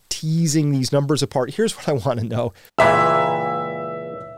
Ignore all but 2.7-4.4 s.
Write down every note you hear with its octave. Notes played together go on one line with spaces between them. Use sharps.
C#2 A#2 E3 E5 E6